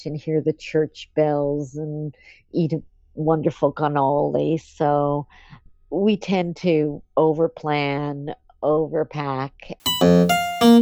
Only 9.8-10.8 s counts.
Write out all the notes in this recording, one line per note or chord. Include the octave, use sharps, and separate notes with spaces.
B5
F2
F5
A#3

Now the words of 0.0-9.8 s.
and hear the church bells and eat a wonderful cannoli. So we tend to overplan, overpack,